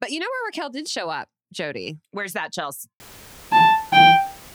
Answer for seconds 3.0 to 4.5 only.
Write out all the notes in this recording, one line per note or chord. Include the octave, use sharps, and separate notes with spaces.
A5
G5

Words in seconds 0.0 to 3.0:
But you know where Raquel did show up, Jodi? Where's that, Chelsea?